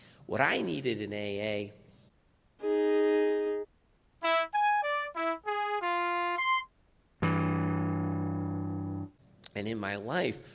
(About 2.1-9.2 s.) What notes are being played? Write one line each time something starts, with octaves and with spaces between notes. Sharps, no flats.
D#4 G#4
E4
G#5
D5
E4
G#4
F4
C6
G2 E3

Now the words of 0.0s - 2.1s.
What I needed in AA